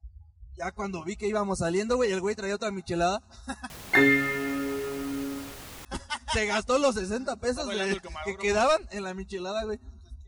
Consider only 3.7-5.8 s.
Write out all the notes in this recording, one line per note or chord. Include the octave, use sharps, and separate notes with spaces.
C#3 A6 C7